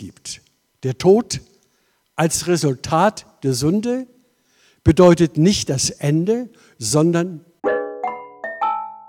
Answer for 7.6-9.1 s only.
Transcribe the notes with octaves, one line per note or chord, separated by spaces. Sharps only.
D4 F#4 G#4 B4 C#5 D#5
F#5 B5
E5
G#5 A5 E6